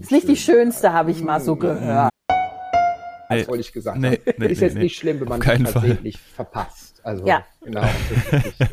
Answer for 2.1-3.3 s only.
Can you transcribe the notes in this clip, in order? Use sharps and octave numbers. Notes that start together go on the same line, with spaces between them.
F#5
F5